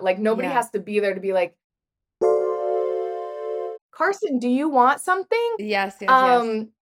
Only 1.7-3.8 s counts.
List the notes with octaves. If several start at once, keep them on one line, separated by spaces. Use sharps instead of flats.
F#4 A4 C5 D5 F5 C6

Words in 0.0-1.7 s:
Like nobody Yeah. has to be there to be like,